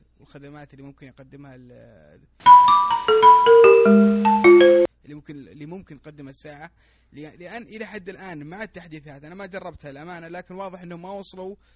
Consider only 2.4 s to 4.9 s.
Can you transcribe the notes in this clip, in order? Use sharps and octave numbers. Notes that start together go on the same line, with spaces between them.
B5
D6
A#5
A4
B5
A#4
G4
G#3
A5
F4
C5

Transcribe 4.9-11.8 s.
اللي ممكن اللي ممكن تقدمها الساعة. لأن إلى حد الآن مع التحديثات أنا ما جربتها الامانه لكن واضح إنهم ما وصلوا